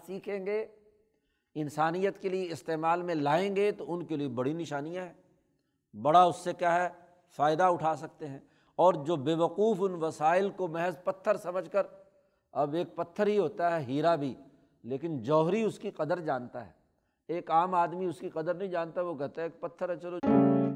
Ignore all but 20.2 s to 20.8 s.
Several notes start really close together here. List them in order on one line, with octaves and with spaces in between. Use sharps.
C#4 A3 C#3 G3